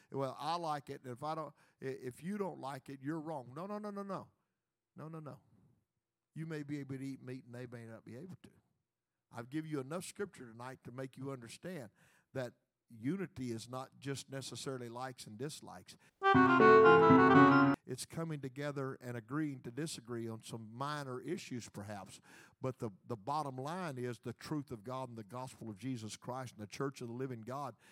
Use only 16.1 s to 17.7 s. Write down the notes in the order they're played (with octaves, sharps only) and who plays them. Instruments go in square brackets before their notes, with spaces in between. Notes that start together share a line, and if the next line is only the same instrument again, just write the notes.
[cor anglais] G4
[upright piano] C3 [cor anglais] F#4
[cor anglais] F4
[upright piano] A3 [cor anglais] F#4
[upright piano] E3 [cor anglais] F4
[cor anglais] E4
[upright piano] C3
[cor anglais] F#4
G4
[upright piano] C#3 [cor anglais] F#4
[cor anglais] F4